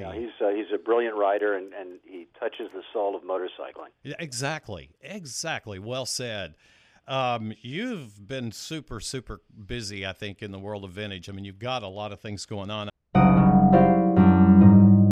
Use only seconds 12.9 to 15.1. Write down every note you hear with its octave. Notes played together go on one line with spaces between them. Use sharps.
F#1 C2 D#4 F#5 D#6 D7
C#3
E4 F#4 G4 C5 D5 F5
F#2 G3 D4
G#2 D#4